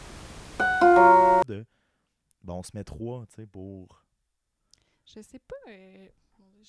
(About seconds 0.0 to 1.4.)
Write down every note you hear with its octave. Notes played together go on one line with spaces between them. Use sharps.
F#5
F4
F#3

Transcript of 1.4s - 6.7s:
de, ben, on se met trois, tu sais, pour... Je sais pas. euh, je